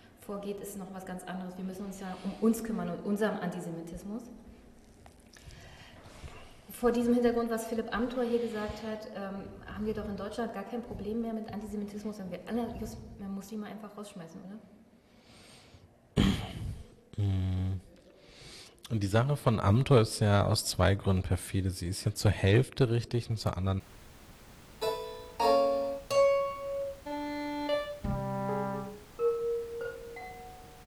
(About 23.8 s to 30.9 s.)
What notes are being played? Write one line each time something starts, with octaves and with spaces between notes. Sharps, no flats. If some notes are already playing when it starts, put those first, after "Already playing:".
A4 B4 E5
A#3 C#4 A4 A#5
C#5
D4
D5
C3 G3
G#4
A#4
C5
F#5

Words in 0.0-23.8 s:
vorgeht, ist noch was ganz anderes. Wir müssen uns ja um uns kümmern und unserem Antisemitismus. Vor diesem Hintergrund, was Philipp Amthor hier gesagt hat, ähm, haben wir doch in Deutschland gar kein Problem mehr mit Antisemitismus, wenn wir alle Muslime einfach rausschmeißen, oder? Und die Sache von Amtor ist ja aus zwei Gründen perfide. Sie ist ja zur Hälfte richtig und zur anderen